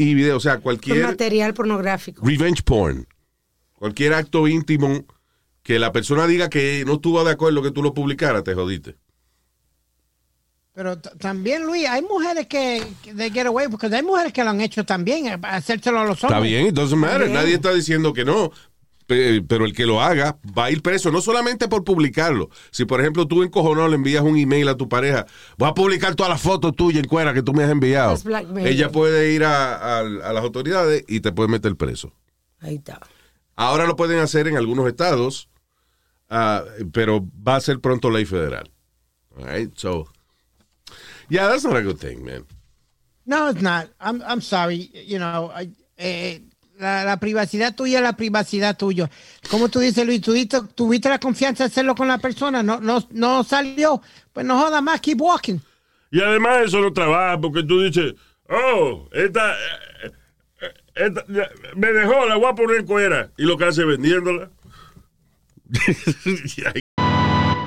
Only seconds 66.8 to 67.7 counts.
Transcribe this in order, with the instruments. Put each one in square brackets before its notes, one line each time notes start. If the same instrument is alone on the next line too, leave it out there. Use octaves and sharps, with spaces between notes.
[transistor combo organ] F2 G#2 D3 B3 B5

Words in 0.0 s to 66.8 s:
y videos, o sea, Por cualquier material pornográfico. revenge porn, cualquier acto íntimo que la persona diga que no estuvo de acuerdo que tú lo publicaras, te jodiste. Pero también, Luis, hay mujeres que, que they get away porque hay mujeres que lo han hecho también, hacérselo a los hombres. Está bien, it doesn't matter. bien. Nadie está diciendo que no. Pe- Pero el que lo haga va a ir preso, no solamente por publicarlo. Si, por ejemplo, tú encojonado le envías un email a tu pareja, voy a publicar todas las fotos tuyas en cuera que tú me has enviado. Ella puede ir a, a- a las autoridades y te puede meter preso. Ahí está. Ahora lo pueden hacer en algunos estados, ah, pero va a ser pronto ley federal. All right, so. Yeah, that's not a good thing, man. No, it's not. I'm, I'm sorry. You know, I- eh, la, la privacidad tuya es la privacidad tuya. Como tú dices, Luis, tuviste, tuviste la confianza de hacerlo con la persona, no, no, no salió. Pues no joda más, keep walking. Y además eso no trabaja porque tú dices, oh, esta, eh, esta- ya, me dejó, la voy a poner cuera. Y lo que hace vendiéndola. I